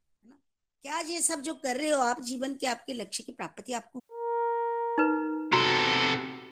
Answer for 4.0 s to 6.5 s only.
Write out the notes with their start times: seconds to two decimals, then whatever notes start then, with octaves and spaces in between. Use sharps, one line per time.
4.12 A#4
4.98 D#4 B4
5.53 C3 B3 F#4 A4 A#5 C6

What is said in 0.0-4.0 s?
क्या ये सब जो कर रहे हो आप, जीवन के आपके लक्ष्य की प्राप्ति आपको